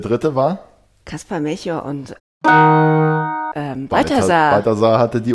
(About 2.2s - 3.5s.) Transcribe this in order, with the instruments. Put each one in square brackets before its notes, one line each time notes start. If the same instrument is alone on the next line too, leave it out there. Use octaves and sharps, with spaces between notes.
[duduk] D#3 [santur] D#4 F#5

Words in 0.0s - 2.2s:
dritte war? Kaspar Melchior und